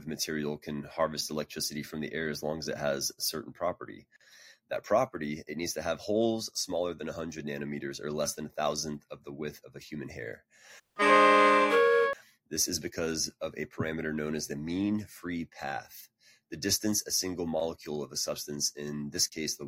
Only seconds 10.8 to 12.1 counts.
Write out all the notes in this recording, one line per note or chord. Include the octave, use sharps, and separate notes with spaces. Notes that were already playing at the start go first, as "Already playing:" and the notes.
G#3 D4 C5 D#5
A#4 C#5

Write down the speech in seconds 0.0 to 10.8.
material can harvest electricity from the air as long as it has a certain property. That property, it needs to have holes smaller than 100 nanometers or less than a thousandth of the width of a human hair.